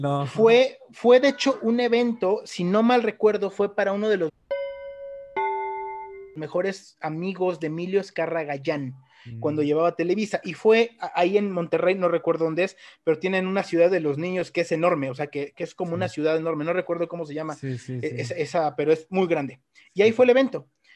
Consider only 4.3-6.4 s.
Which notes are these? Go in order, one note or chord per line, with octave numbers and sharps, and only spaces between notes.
C#5
G4 A5 C7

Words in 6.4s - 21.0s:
mejores amigos de Emilio Escarra Cuando llevaba Televisa. Y fue ahí en Monterrey, no recuerdo dónde es, pero tienen una ciudad de los niños que es enorme, o sea, que, que es como Sí. una ciudad enorme, no recuerdo cómo se llama, Sí, sí, e- esa, pero es muy grande. Y ahí fue el evento.